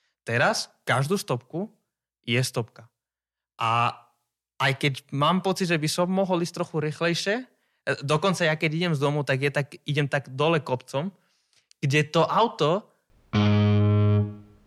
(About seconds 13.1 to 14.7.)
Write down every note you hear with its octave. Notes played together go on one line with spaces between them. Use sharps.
G#2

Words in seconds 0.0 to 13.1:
Teraz každú stopku je stopka. A aj keď mám pocit, že by som mohol ísť trochu rýchlejšie, e, dokonca ja keď idem z domu, tak, je tak idem tak dole kopcom, kde to auto